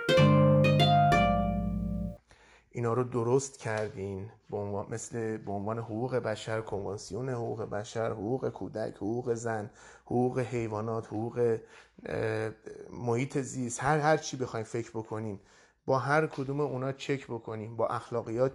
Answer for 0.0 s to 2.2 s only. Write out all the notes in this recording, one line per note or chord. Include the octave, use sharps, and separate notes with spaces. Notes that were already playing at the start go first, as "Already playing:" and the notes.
Already playing: A#4
C5
G2 D3 G#3 D4 D5
D#5
F5
A#1 G#2 G3 D5